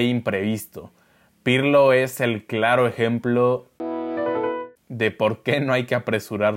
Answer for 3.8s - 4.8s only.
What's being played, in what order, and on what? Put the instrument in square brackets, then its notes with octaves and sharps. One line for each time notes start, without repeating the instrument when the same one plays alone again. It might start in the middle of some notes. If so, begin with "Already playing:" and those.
Already playing: [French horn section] B2 B3 E4
[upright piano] D5
B4
A4
B4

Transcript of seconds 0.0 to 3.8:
imprevisto. Pirlo es el claro ejemplo